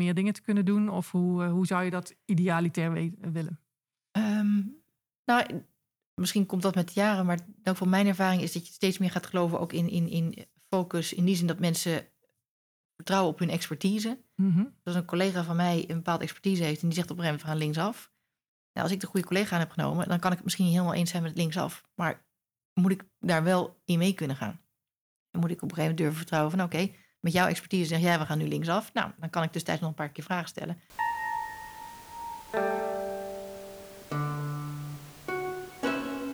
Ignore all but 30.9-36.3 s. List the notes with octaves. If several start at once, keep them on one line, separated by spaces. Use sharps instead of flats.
A5 A#5
G3 A3
D3
F#4
C#4 B4 C5 E5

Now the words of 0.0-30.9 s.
meer dingen te kunnen doen? Of hoe, hoe zou je dat idealiter willen? Um, nou, misschien komt dat met jaren, maar ook van mijn ervaring is dat je steeds meer gaat geloven ook in, in, in focus. In die zin dat mensen vertrouwen op hun expertise. Mm -hmm. Als een collega van mij een bepaalde expertise heeft en die zegt op een gegeven moment we gaan linksaf. Nou, als ik de goede collega aan heb genomen, dan kan ik het misschien niet helemaal eens zijn met het linksaf. Maar moet ik daar wel in mee kunnen gaan? Dan moet ik op een gegeven moment durven vertrouwen van oké, met jouw expertise zeg jij we gaan nu linksaf. Nou, dan kan ik dus tijd nog een paar keer vragen stellen.